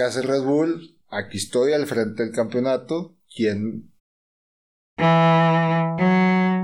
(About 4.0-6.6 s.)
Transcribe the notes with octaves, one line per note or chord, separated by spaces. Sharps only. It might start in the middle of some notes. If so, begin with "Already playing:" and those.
E3
F#3